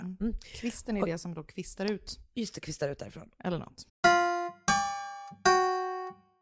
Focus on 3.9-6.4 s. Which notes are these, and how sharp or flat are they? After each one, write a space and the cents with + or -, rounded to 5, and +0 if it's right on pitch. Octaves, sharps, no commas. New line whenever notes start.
F4 +0 B5 -20
D5 +0 G5 +35 C#6 +40
F#4 +0 G5 +0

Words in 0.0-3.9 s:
Mm. Mm. Kvisten är Och- det som då kvistar ut. Just det, kvistar ut därifrån. Eller något.